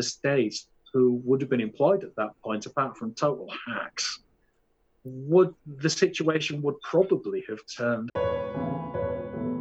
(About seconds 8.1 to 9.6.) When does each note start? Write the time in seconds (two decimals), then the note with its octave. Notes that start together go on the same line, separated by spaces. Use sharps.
8.15 E1 B4 C#5
8.54 D2 C#3 E3
8.94 E1 B4 C#5
9.33 E2 B2 F#3 A3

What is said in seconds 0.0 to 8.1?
States who would have been employed at that point, apart from total hacks, would the situation would probably have turned